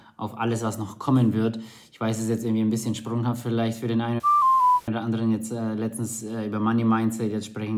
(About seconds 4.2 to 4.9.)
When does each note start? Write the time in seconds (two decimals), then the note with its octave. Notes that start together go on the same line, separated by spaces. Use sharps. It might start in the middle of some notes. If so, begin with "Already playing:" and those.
4.24 D6
4.42 C6
4.60 B5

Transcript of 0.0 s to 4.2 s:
auf alles, was noch kommen wird. Ich weiß, es ist jetzt irgendwie ein bisschen sprunghaft vielleicht für den einen